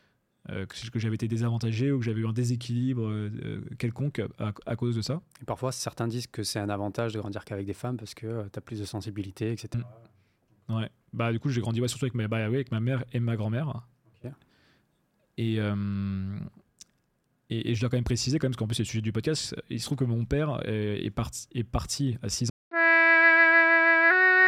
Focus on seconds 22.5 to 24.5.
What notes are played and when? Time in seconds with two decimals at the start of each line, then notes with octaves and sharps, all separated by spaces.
22.74 E4
24.11 F#4